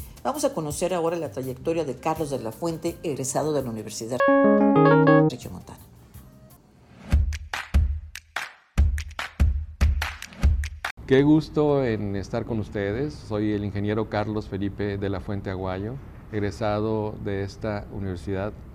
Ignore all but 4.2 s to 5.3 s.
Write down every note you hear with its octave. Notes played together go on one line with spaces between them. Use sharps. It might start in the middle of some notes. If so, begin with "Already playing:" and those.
Already playing: C#5
C#4
G#3
C#4
D#3 G#4
C#5
C#4 A#4
D#3 C#5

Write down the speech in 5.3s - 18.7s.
Regiomontana. Qué gusto en estar con ustedes. Soy el ingeniero Carlos Felipe de la Fuente Aguayo, egresado de esta universidad,